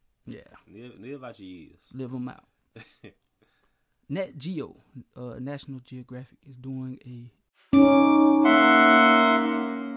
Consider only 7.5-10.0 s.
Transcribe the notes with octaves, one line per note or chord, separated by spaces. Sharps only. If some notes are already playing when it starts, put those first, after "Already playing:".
C#4 D#4 D6
A#3 E5 F#5 C6